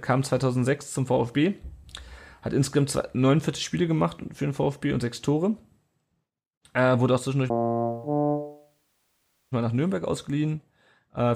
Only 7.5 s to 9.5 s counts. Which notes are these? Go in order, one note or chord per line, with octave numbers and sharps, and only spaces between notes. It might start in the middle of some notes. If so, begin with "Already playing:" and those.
Already playing: A#2
D3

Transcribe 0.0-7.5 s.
kam 2006 zum VfB, hat insgesamt 49 Spiele gemacht für den VfB und sechs Tore. Äh, wurde auch zwischendurch